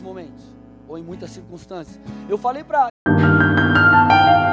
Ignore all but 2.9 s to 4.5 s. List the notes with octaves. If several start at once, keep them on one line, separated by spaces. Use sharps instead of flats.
G2 D#3 A#3 G6
F6
G6
G6
F6
A5
G5
F5